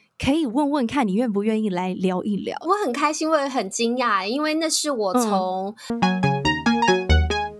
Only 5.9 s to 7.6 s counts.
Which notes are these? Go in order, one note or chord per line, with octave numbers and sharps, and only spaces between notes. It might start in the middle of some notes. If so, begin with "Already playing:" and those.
Already playing: A#3
F#3 G#5
C#3 G#5
D#2 A#5
A#3 G#5
A#5
F#3 G#5
D#2 F#5
G#3 G#5